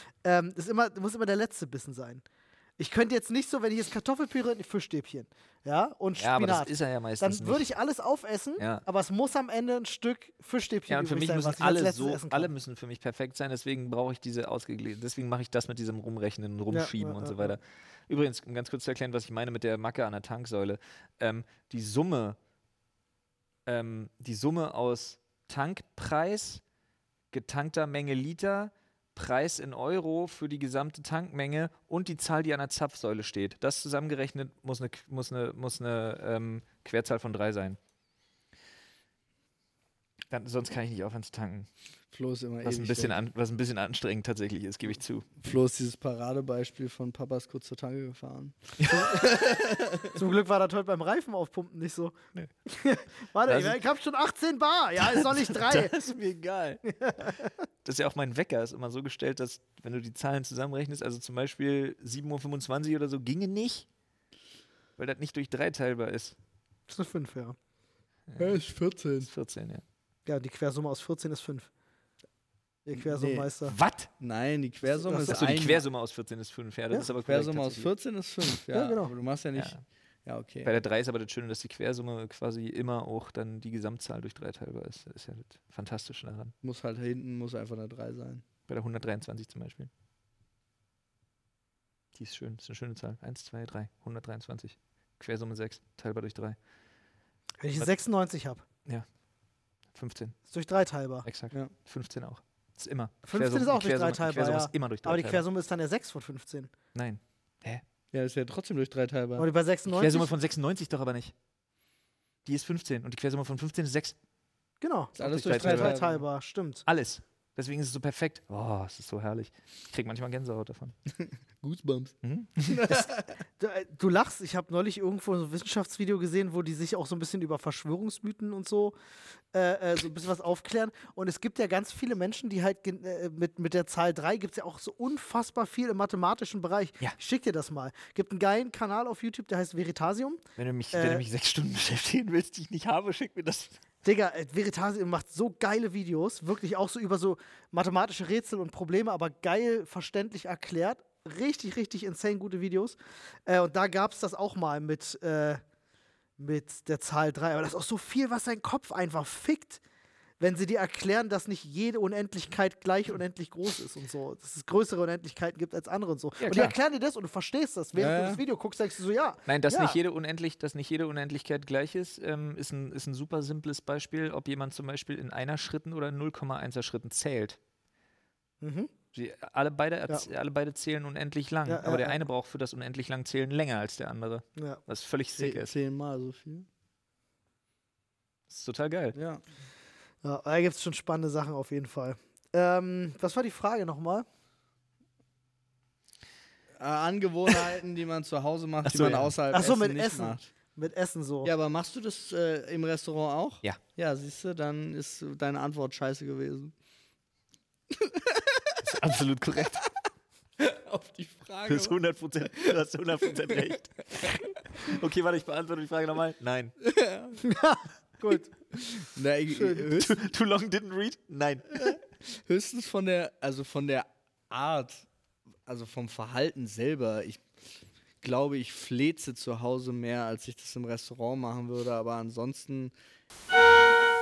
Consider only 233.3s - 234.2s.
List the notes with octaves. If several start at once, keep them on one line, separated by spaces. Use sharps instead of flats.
A#4 F#5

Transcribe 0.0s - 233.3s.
ähm, ist immer, muss immer der letzte Bissen sein. Ich könnte jetzt nicht so, wenn ich jetzt Kartoffelpüree und Fischstäbchen, ja, und Ja, aber Spinat, das ist er ja meistens dann würde ich alles aufessen, Ja. aber es muss am Ende ein Stück Fischstäbchen Ja, und für mich sein, müssen alle so, alle müssen für mich perfekt sein, deswegen brauche ich diese ausgeglichen. Deswegen mache ich das mit diesem Rumrechnen und Rumschieben ja, und ja, so weiter. Übrigens, um ganz kurz zu erklären, was ich meine mit der Macke an der Tanksäule. Ähm, die Summe, ähm, die Summe aus Tankpreis, getankter Menge Liter, Preis in Euro für die gesamte Tankmenge und die Zahl, die an der Zapfsäule steht. Das zusammengerechnet muss eine, muss eine, muss eine ähm, Querzahl von drei sein. Dann, sonst kann ich nicht aufhören zu tanken. Flo ist immer Was ein, bisschen an, was ein bisschen anstrengend tatsächlich ist, gebe ich zu. Flo ist dieses Paradebeispiel von Papas kurz zur Tanke gefahren. Zum Glück war das heute beim Reifen aufpumpen nicht so. Nee. Warte, Das ich, ist- ich hab schon 18 Bar. Ja, ist noch nicht drei. Das ist mir egal. Das ist ja auch mein Wecker, ist immer so gestellt, dass, wenn du die Zahlen zusammenrechnest, also zum Beispiel 7.25 Uhr oder so, ginge nicht, weil das nicht durch drei teilbar ist. Das ist eine 5, ja. Er ist 14. Das ist 14, ja. Ja, die Quersumme aus 14 ist 5. Der Quersummenmeister. Was? Nein, die Quersumme Ach ist so, Achso, die Quersumme aus 14 ist 5, ja, das Ja, ist aber korrekt Quersumme aus tatsächlich. 14 ist 5. Ja, Ja, genau. Aber du machst ja nicht. Ja. Ja, okay. Bei der 3 ist aber das Schöne, dass die Quersumme quasi immer auch dann die Gesamtzahl durch 3 teilbar ist. Das ist ja das Fantastische daran. Muss halt hinten, muss einfach eine 3 sein. Bei der 123 zum Beispiel. Die ist schön, das ist eine schöne Zahl. 1, 2, 3, 123. Quersumme 6, teilbar durch 3. Wenn ich Was? 96 habe, 15, ist durch 3 teilbar. exakt. Ja. 15 auch. Ist immer. 15 ist auch durch 3 Quersumme, teilbar. Quersumme Ja. ist immer durch 3 Aber die teilbar. Quersumme ist dann ja 6 von 15. Nein. Hä? Ja, ist ja trotzdem durch 3 teilbar. Aber die bei 96. Quersumme von 96 doch aber nicht. Die ist 15 und die Quersumme von 15 ist 6. genau. Ist alles durch durch drei 3 3 teilbar. teilbar, stimmt. Alles. Deswegen ist es so perfekt. Oh, es ist so herrlich. Ich krieg manchmal Gänsehaut davon. Goosebumps. Du, äh, du lachst, ich habe neulich irgendwo so ein Wissenschaftsvideo gesehen, wo die sich auch so ein bisschen über Verschwörungsmythen und so äh, äh, so ein bisschen was aufklären. Und es gibt ja ganz viele Menschen, die halt äh, mit, mit der Zahl 3 gibt es ja auch so unfassbar viel im mathematischen Bereich. Ja. Ich schick dir das mal. Gibt einen geilen Kanal auf YouTube, der heißt Veritasium. Wenn du mich, Äh, wenn du mich sechs Stunden beschäftigen willst, die ich nicht habe, schick mir das. Digga, äh, Veritasium macht so geile Videos, wirklich auch so über so mathematische Rätsel und Probleme, aber geil verständlich erklärt. Richtig, richtig insane gute Videos. Äh, und da gab es das auch mal mit, äh, mit der Zahl 3. Aber das ist auch so viel, was dein Kopf einfach fickt, wenn sie dir erklären, dass nicht jede Unendlichkeit gleich unendlich groß ist und so. Dass es größere Unendlichkeiten gibt als andere und so. Ja, und die erklären dir das und du verstehst das. Während Ja, du ja. das Video guckst, denkst du so, ja. Nein, dass, ja. nicht jede Unendlich, dass nicht jede Unendlichkeit gleich ist, ähm, ist, ein, ist ein super simples Beispiel, ob jemand zum Beispiel in einer Schritten oder in 0,1er Schritten zählt. Mhm. Die, alle, beide, erz- alle beide zählen unendlich lang, Ja, aber ja, der ja. eine braucht für das unendlich lang zählen länger als der andere. ja. Was völlig sick ist. Zehnmal so viel. Das ist total geil. Ja. Ja, da gibt es schon spannende Sachen auf jeden Fall. Ähm, was war die Frage nochmal? Äh, Angewohnheiten, die man zu Hause macht, Ach die so, man ja. außerhalb Ach so, Essen mit nicht Essen. macht. Mit Essen so. Ja, aber machst du das äh, im Restaurant auch? Ja. Ja, siehst du, dann ist deine Antwort scheiße gewesen. Absolut korrekt. Auf die Frage. hast 100%, du hast 100 recht. Okay, warte, ich beantworte die Frage nochmal. Nein. Gut. Na, ich, Too, too long didn't read? Nein. höchstens von der, also von der Art, also vom Verhalten selber. Ich glaube, ich fleze zu Hause mehr, als ich das im Restaurant machen würde, aber ansonsten,